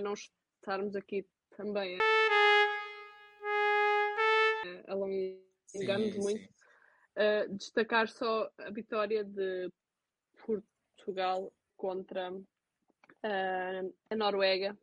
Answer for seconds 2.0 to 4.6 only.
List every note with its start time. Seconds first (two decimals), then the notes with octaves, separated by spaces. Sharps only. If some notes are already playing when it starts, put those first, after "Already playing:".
Already playing: A4
2.29 G#4
3.42 G#4
4.18 A4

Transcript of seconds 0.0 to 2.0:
não estarmos aqui também